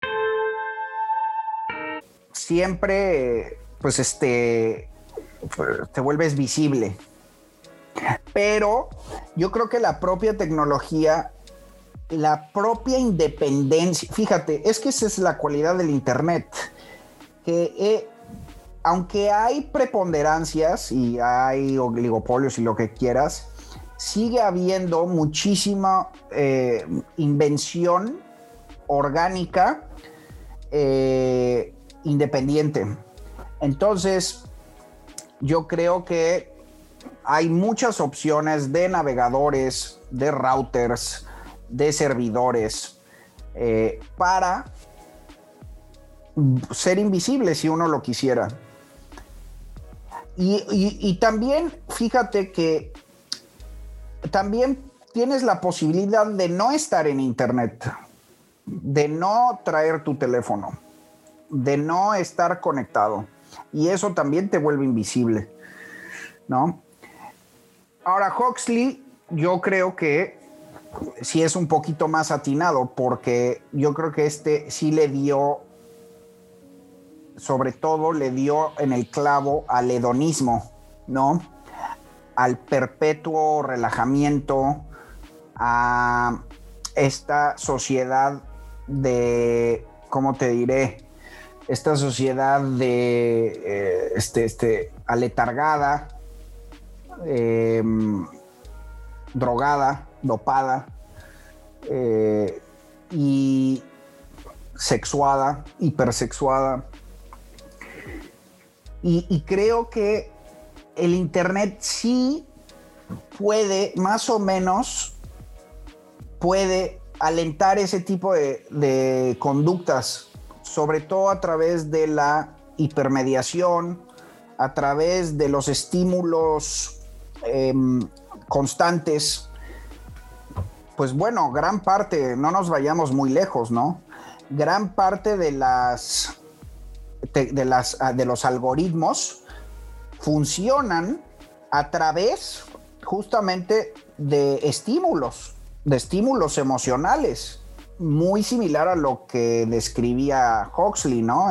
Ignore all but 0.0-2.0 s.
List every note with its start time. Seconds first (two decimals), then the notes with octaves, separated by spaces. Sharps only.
0.03 A4 C5
0.52 A5
1.70 D#4 A4 A#4